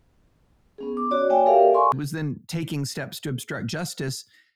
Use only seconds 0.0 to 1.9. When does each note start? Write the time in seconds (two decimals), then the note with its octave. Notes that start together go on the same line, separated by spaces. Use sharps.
0.78 B3 C#4 G#4
0.97 D6
1.11 F#4 C#5 D5
1.30 A#3 F#4 C#5 E5 G5 G#5
1.46 G4 A4 A#4 D5 E5 F5
1.74 G#5 C6 C#6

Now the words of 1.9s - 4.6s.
was then taking steps to obstruct justice